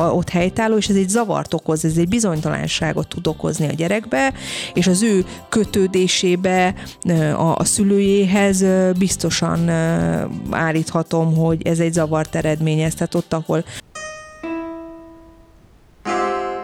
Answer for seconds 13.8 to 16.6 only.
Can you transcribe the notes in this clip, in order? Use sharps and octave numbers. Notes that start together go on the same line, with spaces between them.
D#5
E4
G#2 G#3 C4 F4 G4 E5